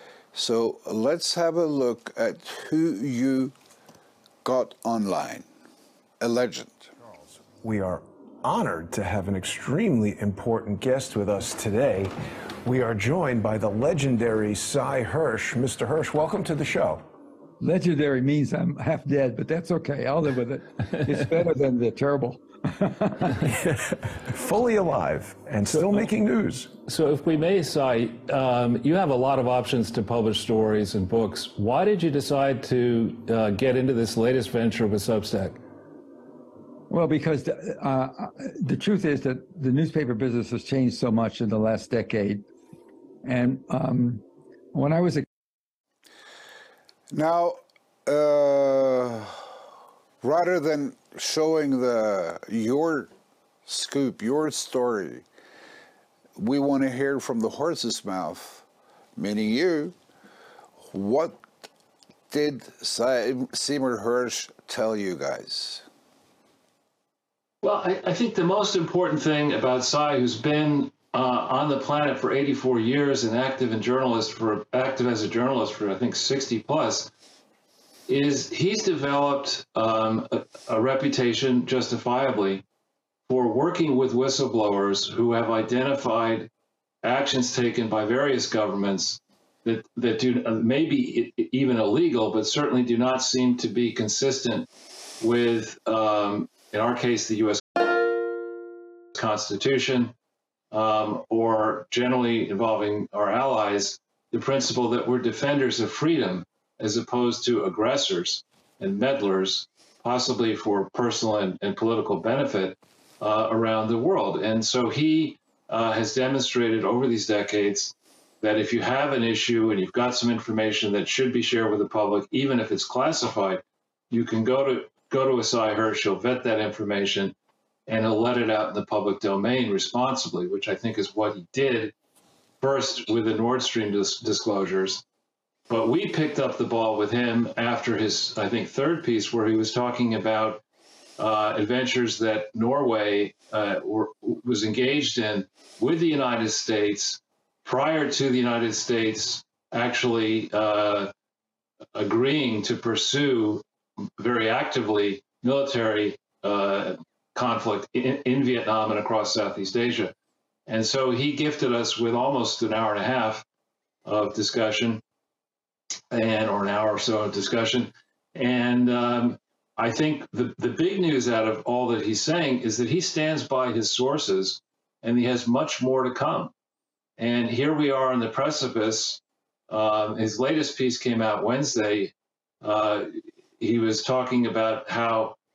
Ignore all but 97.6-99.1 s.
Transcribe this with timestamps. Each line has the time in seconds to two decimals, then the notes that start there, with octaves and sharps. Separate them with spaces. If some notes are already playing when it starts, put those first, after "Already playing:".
97.76 F4 A#4